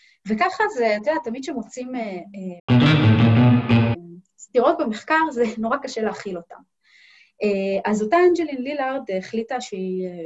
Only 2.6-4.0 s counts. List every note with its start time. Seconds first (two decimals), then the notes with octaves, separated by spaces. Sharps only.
2.70 B2
2.82 D3
2.86 D#3
3.03 A2
3.20 A#2
3.37 B2
3.71 A#2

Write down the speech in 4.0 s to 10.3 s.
סתירות במחקר, זה נורא קשה להכיל אותן. אה, אז אותה אנג'לין לילארד החליטה שהיא